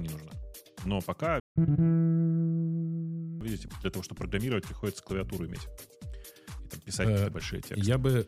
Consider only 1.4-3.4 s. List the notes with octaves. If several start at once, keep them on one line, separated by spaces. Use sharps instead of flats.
E3
D3
E3